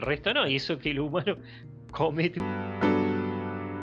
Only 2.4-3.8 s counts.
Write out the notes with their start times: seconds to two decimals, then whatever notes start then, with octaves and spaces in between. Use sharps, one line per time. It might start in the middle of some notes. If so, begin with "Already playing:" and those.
Already playing: G2 F#3 B3 A4
2.81 G2 F#3 B3 D4 A4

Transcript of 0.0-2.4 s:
resto no. Y eso que el humano comete